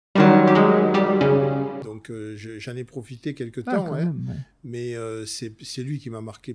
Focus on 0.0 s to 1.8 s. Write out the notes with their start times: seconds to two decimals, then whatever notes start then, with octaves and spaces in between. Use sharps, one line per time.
0.15 F#2 D#3 F#3 G3 G4
0.47 G4
0.55 G#3 G#4
0.94 G3 G4
1.21 C#3 C#4